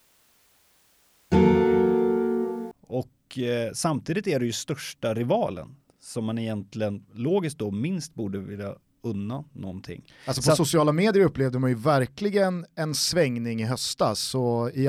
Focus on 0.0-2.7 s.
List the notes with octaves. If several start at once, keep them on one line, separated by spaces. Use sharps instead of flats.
F#3 A#3 A4